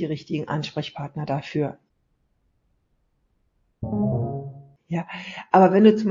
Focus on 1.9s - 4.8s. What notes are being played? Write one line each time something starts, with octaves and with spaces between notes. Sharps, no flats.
A2
G#3
C3
A#2
C#3